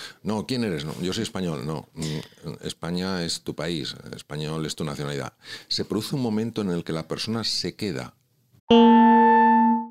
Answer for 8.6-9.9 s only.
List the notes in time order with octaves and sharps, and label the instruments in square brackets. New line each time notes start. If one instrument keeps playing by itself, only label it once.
[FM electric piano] A#3 [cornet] A5